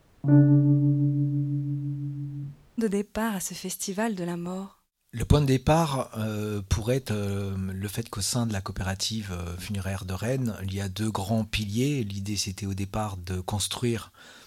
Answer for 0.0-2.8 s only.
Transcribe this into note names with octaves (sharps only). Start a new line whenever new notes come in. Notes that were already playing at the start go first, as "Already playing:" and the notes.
C#3 D4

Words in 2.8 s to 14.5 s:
de départ à ce festival de la mort? Le point de départ euh, pourrait être euh, le fait qu'au sein de la coopérative euh, funéraire de Rennes, il y a deux grands piliers. L'idée, c'était au départ de construire